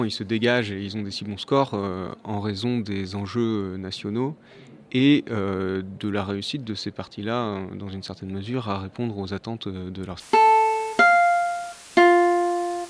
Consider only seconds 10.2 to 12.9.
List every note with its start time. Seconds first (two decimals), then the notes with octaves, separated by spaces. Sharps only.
10.33 A4
10.99 F5
11.97 F4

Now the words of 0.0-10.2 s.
ils se dégagent et ils ont des si bons scores en raison des enjeux nationaux et euh, de la réussite de ces partis-là, euh, dans une certaine mesure, à répondre aux attentes euh, de leurs